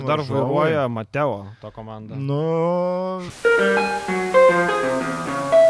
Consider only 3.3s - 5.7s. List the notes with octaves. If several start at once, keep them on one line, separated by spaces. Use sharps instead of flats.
A#4
G3
G#5
F#3
C5
F3
G#4
C3
E2
C#3
E5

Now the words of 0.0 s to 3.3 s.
Ir dar vairuoja Mateo tą komandą. Nu,